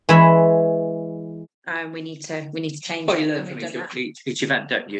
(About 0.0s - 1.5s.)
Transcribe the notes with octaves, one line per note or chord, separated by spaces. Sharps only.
E3 G#3 C#5 E5 B5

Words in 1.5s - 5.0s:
and we need to we need to change Well, you learn from each, each, event, don't you?